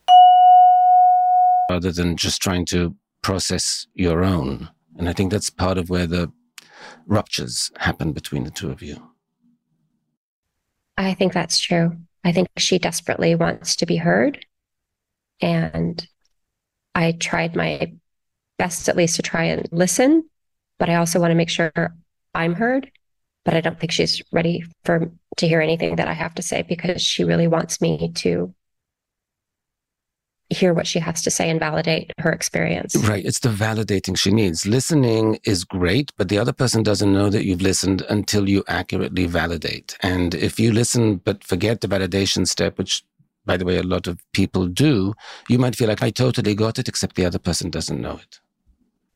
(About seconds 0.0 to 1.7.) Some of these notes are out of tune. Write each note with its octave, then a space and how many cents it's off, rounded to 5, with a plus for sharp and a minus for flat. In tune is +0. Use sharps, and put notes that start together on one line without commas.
F#5 -25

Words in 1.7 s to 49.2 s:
rather than just trying to process your own. And I think that's part of where the ruptures happen between the two of you. I think that's true. I think she desperately wants to be heard. And I tried my best, at least, to try and listen, but I also want to make sure I'm heard. But I don't think she's ready for to hear anything that I have to say because she really wants me to hear what she has to say and validate her experience. Right. It's the validating she needs. Listening is great, but the other person doesn't know that you've listened until you accurately validate. And if you listen but forget the validation step, which by the way, a lot of people do, you might feel like I totally got it, except the other person doesn't know it.